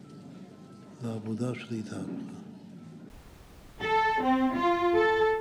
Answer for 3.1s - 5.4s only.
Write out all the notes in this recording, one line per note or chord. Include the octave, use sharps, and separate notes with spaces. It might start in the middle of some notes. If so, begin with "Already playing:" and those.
A4
C4
F4
A4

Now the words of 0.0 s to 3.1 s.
לעבודה של התהפכה.